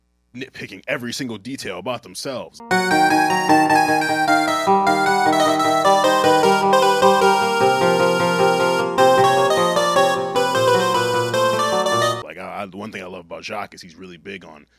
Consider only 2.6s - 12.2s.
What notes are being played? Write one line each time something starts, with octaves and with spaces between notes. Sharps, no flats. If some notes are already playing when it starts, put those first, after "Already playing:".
Already playing: A#3
F#3 F#5
D#3 G5
D#3 G#5
F#3 A#5
D#3 A5
D#3 A5
G#5
D#3
G5
D#3
D#3 F5
D#4 E5
G3
D#3 F5
G3 F#5
D#3
E5
D#5
D#3 E5
E5
D#3
G3 D5
D#4 C5
D#3 B4
G3 A#4
G3
C5
G3 B4
G3 C5
G3 A#4
A#3
C3
F3
F3
F3
C3
F3
A#3
C3 C5
C3
C#5
A#3
D#5
F3
A#3 D5
C3 C#5
C3
C3 B4
A#2 C5
B4
F#3
C5
A#2 B4
A#2
A3 C5
A3
D5
F#3
D5
A#2
D#5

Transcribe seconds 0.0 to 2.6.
nitpicking every single detail about themselves.